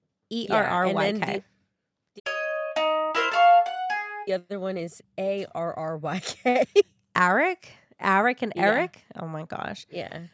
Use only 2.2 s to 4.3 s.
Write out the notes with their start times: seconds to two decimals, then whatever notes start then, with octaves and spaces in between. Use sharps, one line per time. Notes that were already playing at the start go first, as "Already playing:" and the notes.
2.26 C#5 D#5
2.76 D#4
3.15 E4 A#4 C5 C6
3.31 A4 F5 C#6
3.66 F#5
3.90 G#4